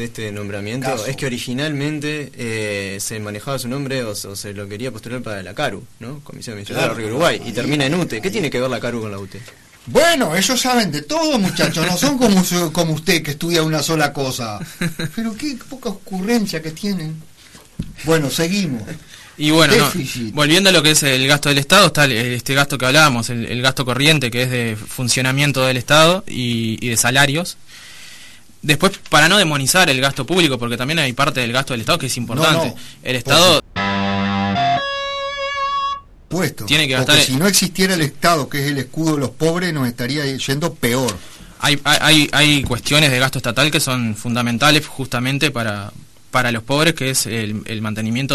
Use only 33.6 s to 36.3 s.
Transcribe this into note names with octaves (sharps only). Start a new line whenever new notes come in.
G2
C3 F5
C#5